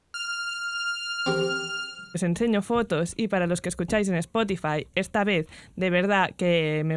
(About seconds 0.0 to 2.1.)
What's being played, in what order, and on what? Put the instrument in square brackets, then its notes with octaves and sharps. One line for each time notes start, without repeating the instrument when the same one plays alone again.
[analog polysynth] F6
[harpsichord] C4 G4 A#4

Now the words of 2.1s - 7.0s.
os enseño fotos y para los que escucháis en Spotify, esta vez de verdad que me